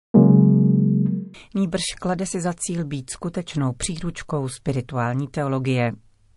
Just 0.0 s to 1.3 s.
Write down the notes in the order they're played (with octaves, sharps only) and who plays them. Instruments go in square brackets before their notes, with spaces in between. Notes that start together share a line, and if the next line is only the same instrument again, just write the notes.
[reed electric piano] C#3 F#3 G#3 A#3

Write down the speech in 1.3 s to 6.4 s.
nýbrž klade si za cíl být skutečnou příručkou spirituální teologie.